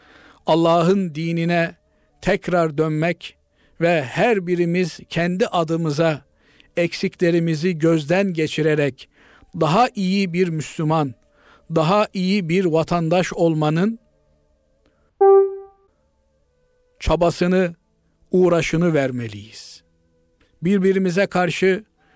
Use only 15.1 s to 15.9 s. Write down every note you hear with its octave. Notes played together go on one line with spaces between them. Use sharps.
G4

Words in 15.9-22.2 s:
çabasını, uğraşını vermeliyiz. Birbirimize karşı